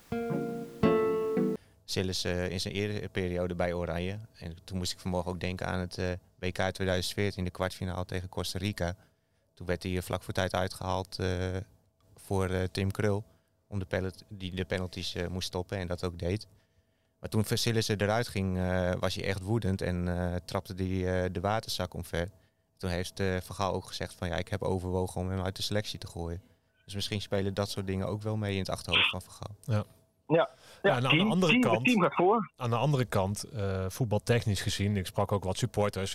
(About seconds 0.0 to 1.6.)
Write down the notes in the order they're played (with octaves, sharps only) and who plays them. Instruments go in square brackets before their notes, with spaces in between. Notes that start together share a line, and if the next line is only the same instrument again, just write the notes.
[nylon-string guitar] A#3
[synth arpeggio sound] D3 F3 G#3 C#4
[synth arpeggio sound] F3 A#3 C#4 F4 [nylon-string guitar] A3
[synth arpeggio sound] E3 G3 B3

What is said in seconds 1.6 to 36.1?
Sillis eh, in zijn eerdere periode bij Oranje. En toen moest ik vanmorgen ook denken aan het WK 2014, de kwartfinale tegen Costa Rica. Toen werd hij vlak voor tijd uitgehaald eh, voor Tim Krul. Om de die de penalties eh, moest stoppen en dat ook deed. Maar toen Sillissen eruit ging, eh, was hij echt woedend en eh, trapte hij eh, de waterzak omver. Toen heeft eh Van Gaal ook gezegd van ja, ik heb overwogen om hem uit de selectie te gooien. Dus misschien spelen dat soort dingen ook wel mee in het achterhoofd van Van Gaal. Ja. Ja, Ja, en aan de andere team, kant- team. Aan de andere kant, eh, voetbaltechnisch gezien, ik sprak ook wat supporters.